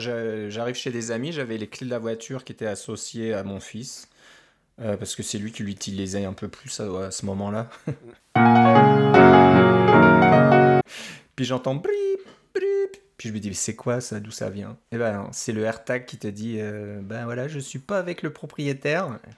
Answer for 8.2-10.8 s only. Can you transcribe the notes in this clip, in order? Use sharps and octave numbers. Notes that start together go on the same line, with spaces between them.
A#2 A#3 F#5
G#5
F#5
C#5
C#3 G#3 G#4
F#2 C#3 F#3 A#3 F#4
G#4
A#2 F#3 A#3
G#4
F#2 D#3 F#3 A#3 A#4
A#4
F#5
C#3 A#3 D#5
F#4